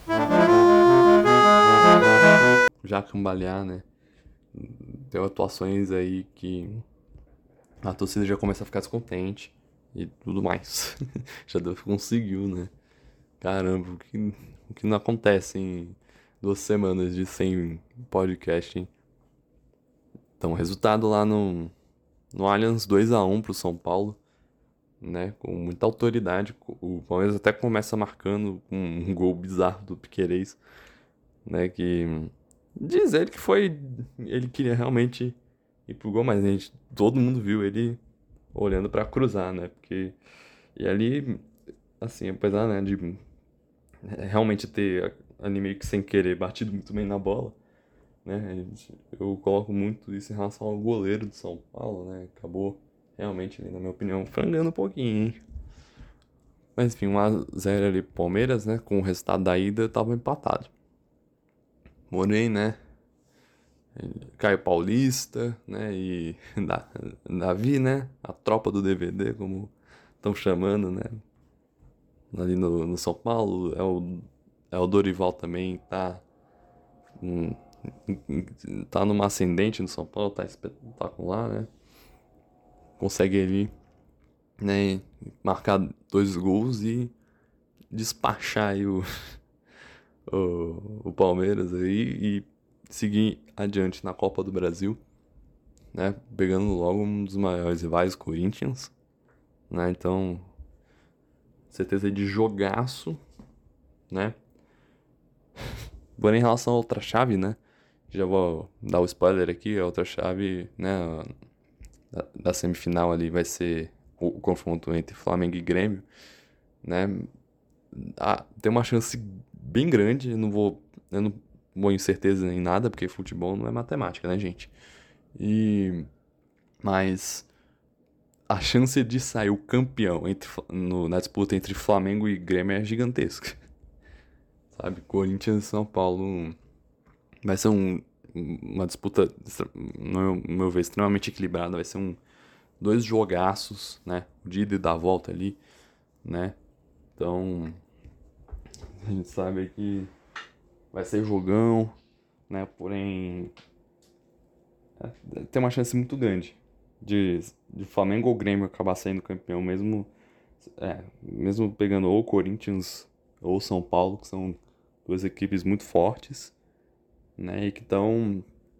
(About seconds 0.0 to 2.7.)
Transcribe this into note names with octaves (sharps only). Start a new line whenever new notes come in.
A2 E4
D4
F3 G#3 D4
E4
A2 F4
G#3
C3
G#3
B2 G#4
G#3
A2
F3 G#3
A2 B4
E3 G#3
B2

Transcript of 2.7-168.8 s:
já a cambalear, né? Tem atuações aí que a torcida já começa a ficar descontente e tudo mais. já conseguiu, né? Caramba, o que, o que não acontece em duas semanas de sem podcast, hein? Então, resultado lá no, no Allianz 2 a 1 pro São Paulo, né? Com muita autoridade. O Palmeiras até começa marcando um gol bizarro do Piquerez, né? Que diz ele que foi. Ele queria realmente ir pro gol, mas gente, todo mundo viu ele olhando para cruzar, né? Porque. E ali, assim, apesar né, de realmente ter ali meio que sem querer batido muito bem na bola, né? Eu coloco muito isso em relação ao goleiro do São Paulo, né? Acabou realmente, na minha opinião, frangando um pouquinho, hein? Mas enfim, 1x0 ali Palmeiras, né? Com o resultado da ida, tava empatado. Porém, né? Caio Paulista, né? E Davi, né? A tropa do DVD, como estão chamando, né? ali no, no São Paulo. É o, é o Dorival também, tá. Hum, tá numa ascendente no São Paulo, tá espetacular, né? Consegue ali, né, marcar dois gols e despachar aí o, o, o Palmeiras aí e seguir adiante na Copa do Brasil, né? Pegando logo um dos maiores rivais, Corinthians, né? Então, certeza de jogaço, né? Porém, em relação à outra chave, né? Já vou dar o spoiler aqui, a outra chave, né? Da, semifinal ali vai ser o, confronto entre Flamengo e Grêmio, né? Ah, tem uma chance bem grande, não vou, eu não ponho certeza em nada, porque futebol não é matemática, né, gente? E mas a chance de sair o campeão entre, no, na disputa entre Flamengo e Grêmio é gigantesca. Sabe? Corinthians e São Paulo vai ser um, uma disputa, no meu, ver, extremamente equilibrada. Vai ser um dois jogaços, né? De ida e da volta ali, né? Então, a gente sabe que vai ser jogão, né? Porém, é, tem uma chance muito grande de, de Flamengo ou Grêmio acabar saindo campeão, mesmo, é, mesmo pegando ou Corinthians ou São Paulo, que são duas equipes muito fortes, né, e que estão